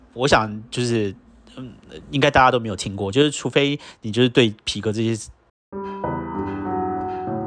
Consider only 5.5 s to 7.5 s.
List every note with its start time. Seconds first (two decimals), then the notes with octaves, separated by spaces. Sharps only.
5.72 G3
6.04 E2 B4
6.34 G2
6.65 F#3
6.97 F#3
7.27 A2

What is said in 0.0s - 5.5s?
我想就是，嗯，应该大家都没有听过，就是除非你就是对皮革这些